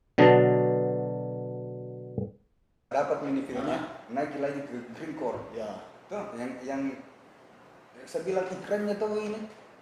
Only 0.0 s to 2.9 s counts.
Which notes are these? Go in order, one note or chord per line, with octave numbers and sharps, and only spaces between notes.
B2 D3 F#3 D4 D#5 A5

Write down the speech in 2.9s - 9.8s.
dapat mini filmnya naik lagi ke greencore Ya. tuh yang yang yang saya bilang ikrannya tuh ini